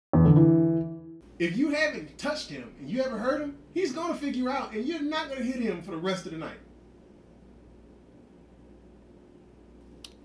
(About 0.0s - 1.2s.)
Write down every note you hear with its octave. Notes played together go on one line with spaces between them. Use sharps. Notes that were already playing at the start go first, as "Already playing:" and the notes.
E2
D3
E3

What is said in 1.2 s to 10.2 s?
if you haven't touched him and you haven't hurt him, he's gonna figure out, and you're not gonna hit him for the rest of the night.